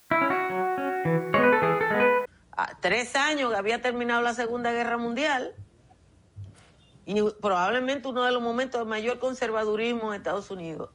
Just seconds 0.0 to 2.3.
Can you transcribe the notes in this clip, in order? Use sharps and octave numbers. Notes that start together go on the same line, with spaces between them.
E4
C#4
F#4
F#3
C#4
E3
G#3 B3 C#5
B4
A4
E3 G#4
A4
G#3 B3
B4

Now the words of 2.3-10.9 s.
a tres años que había terminado la Segunda Guerra Mundial y probablemente uno de los momentos de mayor conservadurismo en Estados Unidos.